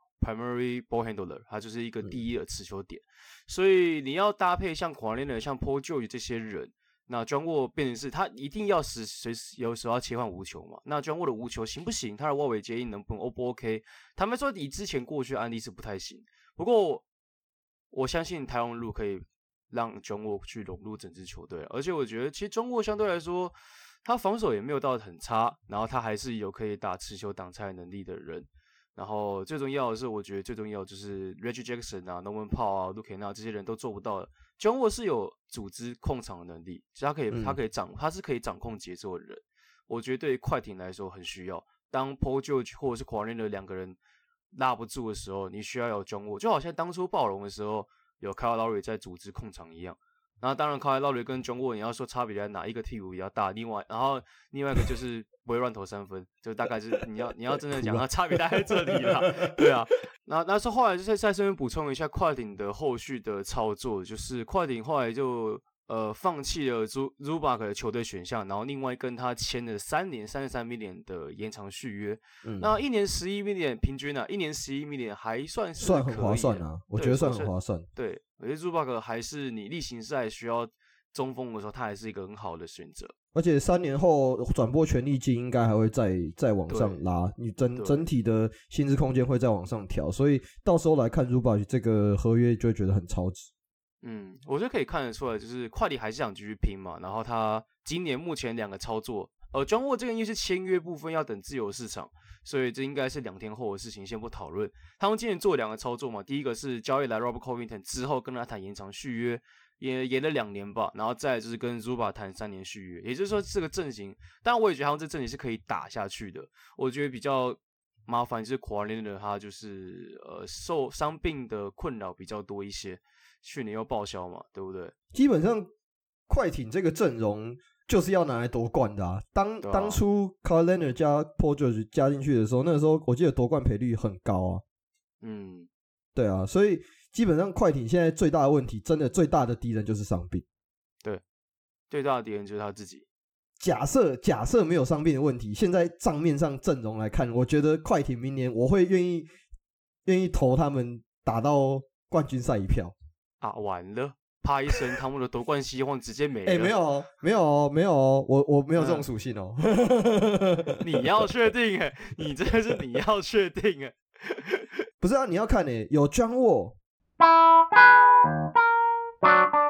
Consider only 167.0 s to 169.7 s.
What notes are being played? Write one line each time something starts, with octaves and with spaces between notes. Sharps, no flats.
E4
G#4 B4
D#2
A#4
F#3 D4
D4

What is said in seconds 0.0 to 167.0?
primary ball handler，他就是一个第一的持球点，嗯、所以你要搭配像 Leonard 像 Paul George 这些人。那 John Wall 变成是他一定要时随时有时候要切换无球嘛？那 John Wall 的无球行不行？他的外围接应能不能 O 不 OK？坦白说，以之前过去的案例是不太行。不过我相信台湾路可以 让 John Wall 去融入整支球队，而且我觉得其实 John Wall 相对来说，他防守也没有到很差，然后他还是有可以打持球挡拆能力的人。然后最重要的是，我觉得最重要就是 Reggie Jackson 啊、Norman Powell 啊、Luke Kennard 这些人都做不到的。John Wall 是有组织控场的能力，其实他可以，嗯、他可以掌，他是可以掌控节奏的人。我觉得对于快艇来说很需要。当 Paul George 或者是 Kawhi Leonard 两个人 拉不住的时候，你需要有 John Wall，就好像当初暴龙的时候 有 Kyle Lowry 在组织控场一样。那当然，Kyle Lowry 跟 John Wall 你要说差别在哪？一个替补比较大，另外，然后另外一个就是。不会乱投三分，就大概是你要你要真的讲， 它差别大概在这里了。对啊，那那是后来就是在这边补充一下快艇的后续的操作，就是快艇后来就呃放弃了 Zubac 的球队选项，然后另外跟他签了三年三十三 million 的延长续约。嗯，那一年十一 million 平均啊，一年十一 million 还算是算很划算啊，我觉得算很划算。对，我觉得 Zubac 还是你例行赛需要 中锋的时候，他还是一个很好的选择。而且三年后转播权利金应该还会再再往上拉，你整整体的薪资空间会再往上调，所以到时候来看 Zubac 这个合约就会觉得很超值。嗯，我觉得可以看得出来，就是快艇还是想继续拼嘛。然后他今年目前两个操作，呃，John Wall 这个因为是签约部分要等自由市场，所以这应该是两天后的事情，先不讨论。他们今年做两个操作嘛，第一个是交易来 Robert Covington 之后跟他谈延长续约。也延了两年吧，然后再就是跟 Zuba 谈三年续约，也就是说这个阵型，当然我也觉得他们这阵型是可以打下去的。我觉得比较 麻烦就是 Kawhi Leonard 他就是呃受伤病的困扰比较多一些，去年又报销嘛，对不对？基本上快艇这个阵容就是要拿来夺冠的啊。当、啊、当初 Kawhi Leonard 加 Paul George 加进去的时候，那个时候我记得夺冠赔率很高啊。嗯，对啊，所以。基本上，快艇现在最大的问题，真的最大的敌人就是伤病。对，最大的敌人就是他自己。假设假设没有伤病的问题，现在账面上阵容来看，我觉得快艇明年我会愿意愿意投他们打到冠军赛一票啊！完了，啪一声，他们的夺冠希望直接没了。哎、欸，没有，没有，没有，我我没有这种属性哦。你要确定哎，你真的是你要确定哎，不是啊？你要看哎，有 John Wall。